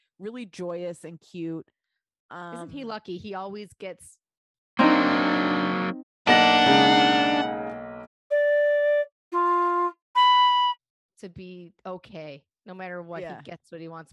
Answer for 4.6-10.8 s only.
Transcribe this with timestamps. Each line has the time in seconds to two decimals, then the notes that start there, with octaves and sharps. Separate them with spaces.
4.79 F#3 A#3 C4 D4 D#4
6.27 B1 A#3 D4 F#5 A#6
6.66 C#3 G#3 D#4
8.31 D5
9.32 F4
10.15 B5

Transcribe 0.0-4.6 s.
really joyous and cute. Um, Isn't he lucky? He always gets